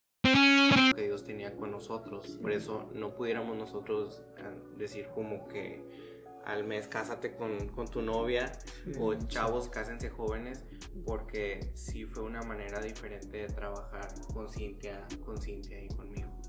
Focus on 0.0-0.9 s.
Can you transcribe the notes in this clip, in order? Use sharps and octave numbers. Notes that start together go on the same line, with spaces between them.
C4
C#4
C#4
C4